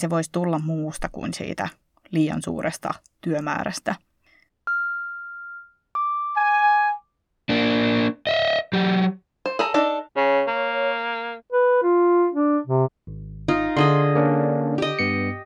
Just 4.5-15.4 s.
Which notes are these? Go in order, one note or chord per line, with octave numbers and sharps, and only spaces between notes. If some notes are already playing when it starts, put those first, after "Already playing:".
F6
D6
G#5
A#3 D4
D#5 E5
F#3 G4
C5
G#4 A4 A#5
D4 D#4 A4
C#3 C#5
A#3
B4
F4
D4
C3
G#1
D#4 F4
D3 G#4 D#5 C6
A#3 C#4 D4
G4 D#5
G2 B3 C#7